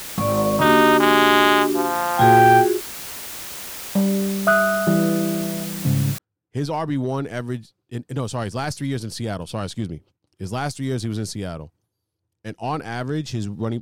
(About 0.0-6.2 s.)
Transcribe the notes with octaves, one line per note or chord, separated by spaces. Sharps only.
G#1 D5 C#6
D3 A#3 D4 D#4 F#4 G4
G#3
F3
A#2 F4 F#4 G#4 G5
G3
E5 D#6 F#6
E3 G3
G#2 C#3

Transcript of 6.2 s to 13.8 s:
his RB one average. In, no, sorry, his last three years in Seattle. Sorry, excuse me. His last three years he was in Seattle, and on average, his running.